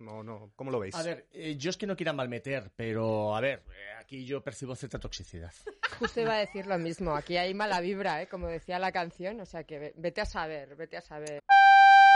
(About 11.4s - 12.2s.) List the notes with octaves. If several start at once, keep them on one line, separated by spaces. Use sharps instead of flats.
G5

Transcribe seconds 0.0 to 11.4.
No, no, ¿cómo lo veis? A ver, eh, yo es que no quiera malmeter, pero a ver, eh, aquí yo percibo cierta toxicidad. Justo iba a decir lo mismo. Aquí hay mala vibra, ¿eh? como decía la canción. O sea que ve- vete a saber, vete a saber.